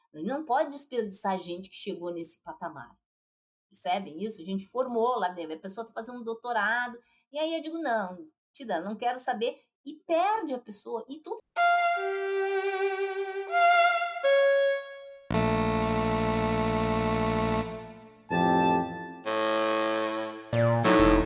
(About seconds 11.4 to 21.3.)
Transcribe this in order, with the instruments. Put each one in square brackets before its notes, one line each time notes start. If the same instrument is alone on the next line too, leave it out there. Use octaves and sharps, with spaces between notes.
[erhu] F5
G4
F5
[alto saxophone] C#5
[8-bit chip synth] A#1 A3
[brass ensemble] A1 F2 G4 A5
[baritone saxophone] A2
[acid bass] A#2 [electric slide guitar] D5
[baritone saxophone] A2 [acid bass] F#3 [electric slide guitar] D#4 E4 A4
[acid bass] F1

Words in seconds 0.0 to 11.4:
Não pode desperdiçar gente que chegou nesse patamar. Percebem isso? A gente formou lá, a pessoa está fazendo um doutorado, e aí eu digo, não, Tida, não quero saber, e perde a pessoa, e todo